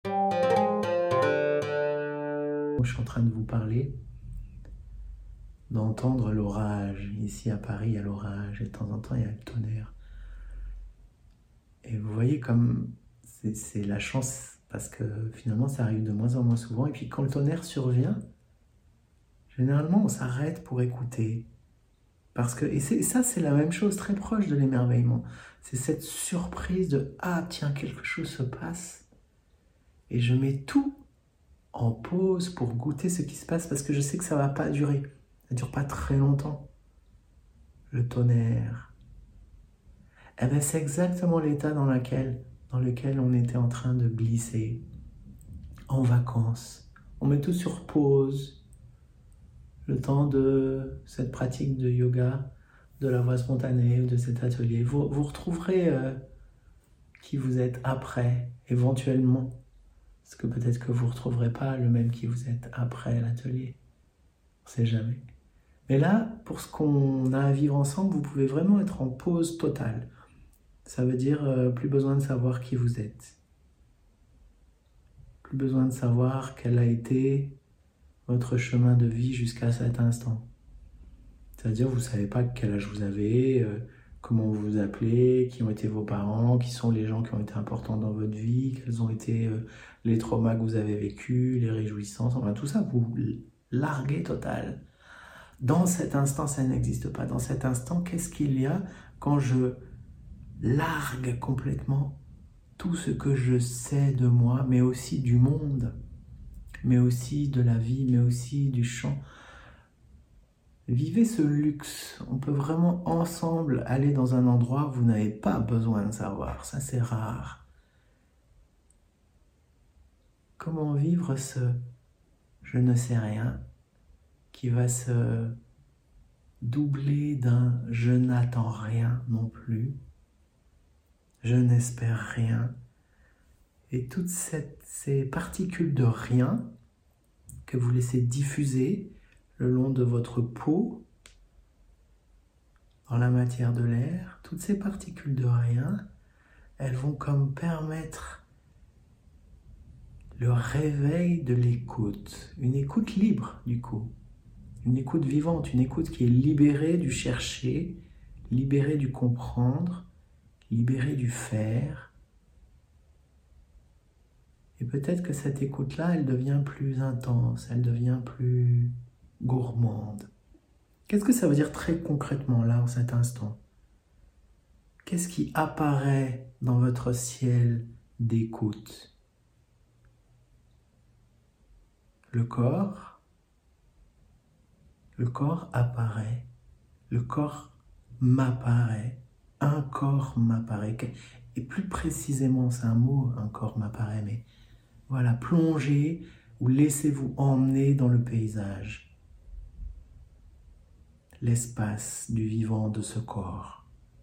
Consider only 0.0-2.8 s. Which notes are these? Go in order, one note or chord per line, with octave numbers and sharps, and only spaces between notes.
G3
F3
C4
A#3
G#3
F3
C3
D3
D3